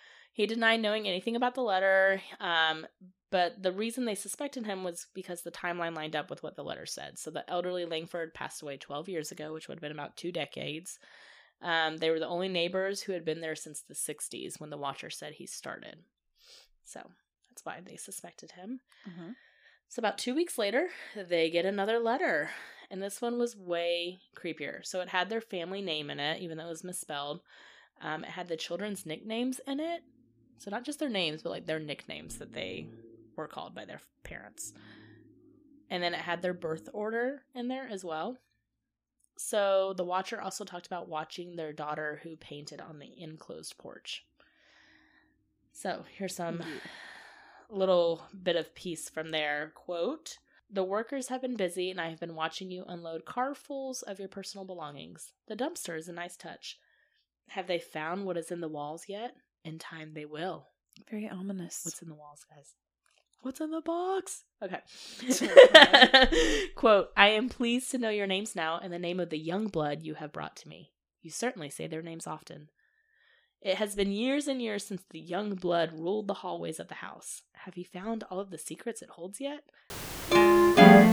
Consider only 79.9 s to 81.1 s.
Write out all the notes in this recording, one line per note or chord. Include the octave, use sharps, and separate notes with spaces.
G#3 F4 D5
F3 G3 A3 B3 D4 G#4 F5